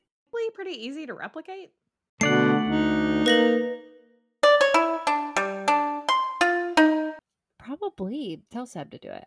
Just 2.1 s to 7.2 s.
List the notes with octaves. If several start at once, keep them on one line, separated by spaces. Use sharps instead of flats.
B2 D3 A3 D5 F#5 C7
D2 D#4
A#3 B4 A#6 F#7
D5
C#5
E4
D4
G3
D4
C6
F4
D#4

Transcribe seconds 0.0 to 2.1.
Probably pretty easy to replicate.